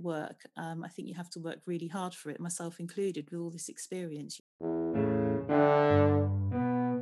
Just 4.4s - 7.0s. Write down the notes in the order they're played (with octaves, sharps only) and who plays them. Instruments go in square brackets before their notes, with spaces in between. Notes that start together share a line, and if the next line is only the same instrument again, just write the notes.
[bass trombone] E2
[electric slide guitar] E2 A2 A3 [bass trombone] C#3
[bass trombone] D3 [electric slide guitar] D4 E5 G5
[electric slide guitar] G2
[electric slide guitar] B2 [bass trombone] B3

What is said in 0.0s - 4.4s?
work. Um, I think you have to work really hard for it, myself included, with all this experience.